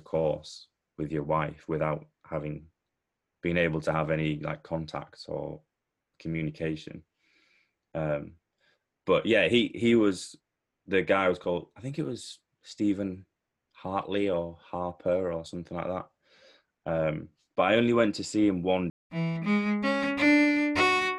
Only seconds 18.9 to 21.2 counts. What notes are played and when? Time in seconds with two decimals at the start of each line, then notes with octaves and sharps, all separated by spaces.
19.13 E3
19.44 G#3
19.83 C#4
20.18 D4
20.76 F#4